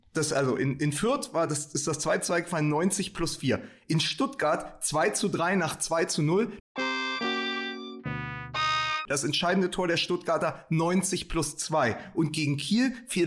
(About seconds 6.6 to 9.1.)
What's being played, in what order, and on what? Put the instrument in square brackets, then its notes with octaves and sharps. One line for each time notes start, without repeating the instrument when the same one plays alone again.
[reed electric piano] C4 G4 A#5 [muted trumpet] C5 [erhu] D6
[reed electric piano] A#3 C#4 F#4 [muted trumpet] G4
[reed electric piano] D2 B2 [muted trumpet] B3
[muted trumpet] D#4 [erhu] D#6